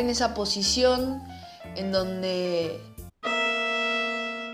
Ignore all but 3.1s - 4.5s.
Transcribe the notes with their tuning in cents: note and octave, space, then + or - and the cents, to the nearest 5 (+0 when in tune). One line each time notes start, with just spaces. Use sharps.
A#3 -5 E5 +0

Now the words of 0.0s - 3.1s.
en esa posición en donde